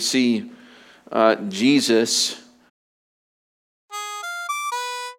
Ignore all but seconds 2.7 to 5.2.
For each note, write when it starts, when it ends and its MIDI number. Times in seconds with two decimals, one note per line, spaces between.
3.92 4.21 68
4.23 4.46 77
4.49 4.67 86
4.72 5.09 71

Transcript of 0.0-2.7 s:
see uh, Jesus